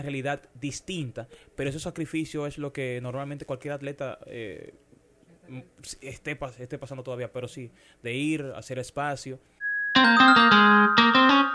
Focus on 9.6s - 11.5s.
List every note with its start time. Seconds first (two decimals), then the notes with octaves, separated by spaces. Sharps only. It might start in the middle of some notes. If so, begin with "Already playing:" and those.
Already playing: G#6
9.96 C4
10.04 A#3 G6
10.17 C4 D#6
10.28 F6
10.36 A#3 G6
10.52 G#3
10.98 A#3
11.15 C4
11.29 C#4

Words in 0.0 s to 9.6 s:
realidad distinta, pero ese sacrificio es lo que normalmente cualquier atleta eh, mm, esté, esté pasando todavía, pero sí, de ir, hacer espacio